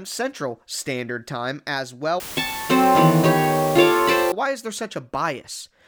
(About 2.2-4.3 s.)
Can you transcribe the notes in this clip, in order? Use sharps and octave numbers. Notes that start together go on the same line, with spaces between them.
A5 C#6
F#3 C4 A4 C5
D#3 E3 B3
D#4 G4 C#5
F4 A4 C#5 D6
C5 G5 A5 B5